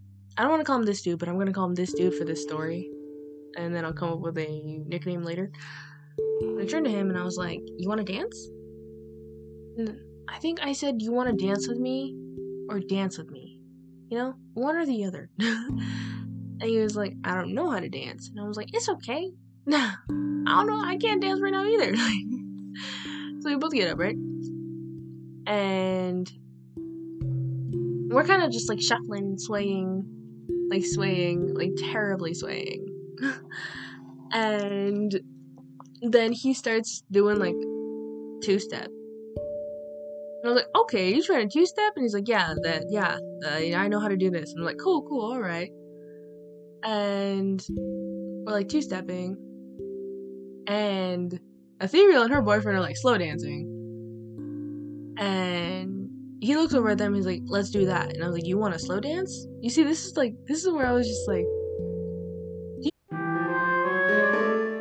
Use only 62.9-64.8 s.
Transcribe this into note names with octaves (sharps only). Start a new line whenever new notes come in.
E3 G4
F3
C5
F3
F#3 C#5
G#3
D5
A3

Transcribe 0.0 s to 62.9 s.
I don't want to call him this dude, but I'm gonna call him this dude for this story, and then I'll come up with a nickname later. I turned to him and I was like, You want to dance? And I think I said, You want to dance with me or dance with me? You know, one or the other. and he was like, I don't know how to dance. And I was like, It's okay. I don't know. I can't dance right now either. so we both get up, right? And we're kind of just like shuffling, swaying, like swaying, like terribly swaying. and then he starts doing like two step. And I was like, okay, you trying to two step? And he's like, yeah, that, yeah, uh, I know how to do this. And I'm like, cool, cool, all right. And we're like two stepping, and Ethereal and her boyfriend are like slow dancing. And he looks over at them. He's like, "Let's do that." And I was like, "You want to slow dance?" You see, this is like this is where I was just like, "Do